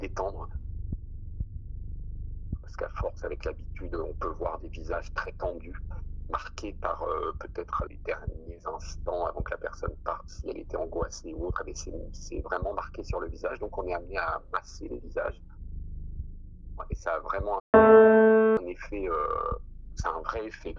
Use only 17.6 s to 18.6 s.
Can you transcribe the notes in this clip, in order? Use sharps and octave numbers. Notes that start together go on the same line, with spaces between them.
A3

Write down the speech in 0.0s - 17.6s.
détendre. Parce qu'à force, avec l'habitude, on peut voir des visages très tendus marquée par euh, peut-être les derniers instants avant que la personne parte, si elle était angoissée ou autre, mais c'est vraiment marqué sur le visage, donc on est amené à masser les visages. Et ça a vraiment